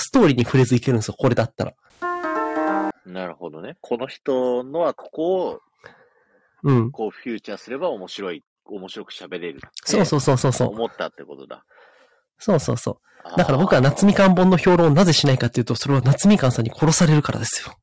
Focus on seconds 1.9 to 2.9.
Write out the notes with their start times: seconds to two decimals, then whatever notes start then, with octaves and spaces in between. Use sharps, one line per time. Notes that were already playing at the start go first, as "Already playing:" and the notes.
2.02 F4
2.23 D#4
2.35 A4
2.56 D#3
2.67 G3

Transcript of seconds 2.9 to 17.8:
なるほどね。この人のはここをうん。こうフューチャーすれば面白い、面白く喋れる。そうそうそうそうそう。思ったってことだ。そうそうそう。だから僕は夏みかん本の評論をなぜしないかっていうと、それは夏みかんさんに殺されるからですよ。